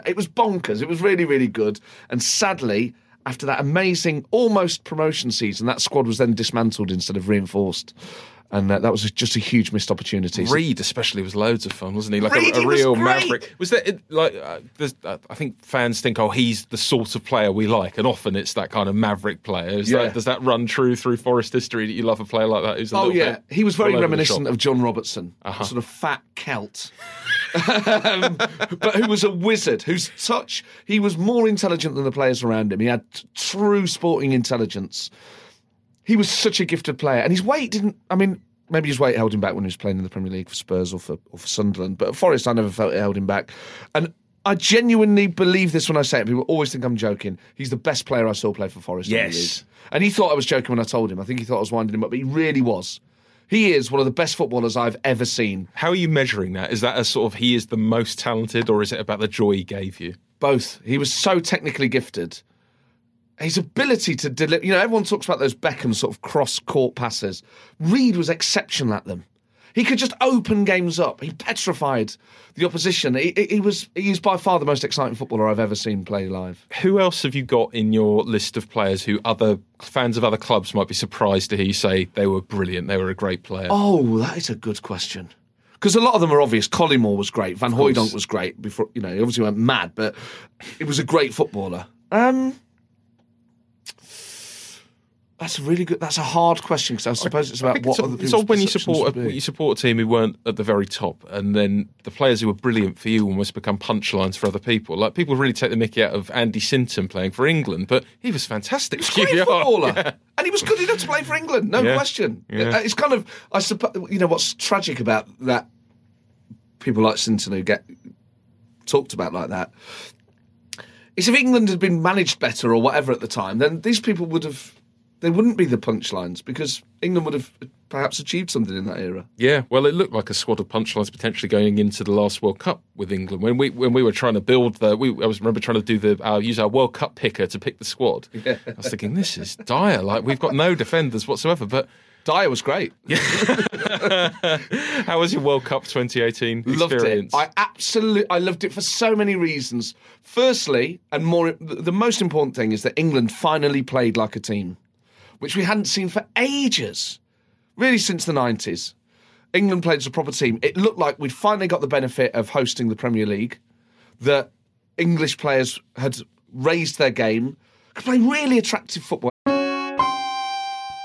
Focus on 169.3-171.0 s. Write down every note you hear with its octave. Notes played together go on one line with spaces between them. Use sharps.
C#4 F#4
G5 C6